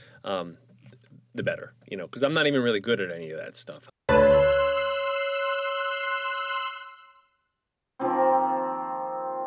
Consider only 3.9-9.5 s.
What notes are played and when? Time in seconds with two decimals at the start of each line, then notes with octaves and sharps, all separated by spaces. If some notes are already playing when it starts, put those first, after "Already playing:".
4.09 D2 B4 C#5 A5 C6 E6 F#6
7.99 D#3 F3 A#3 C4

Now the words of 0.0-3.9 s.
Um, the better, you know, because I'm not even really good at any of that stuff.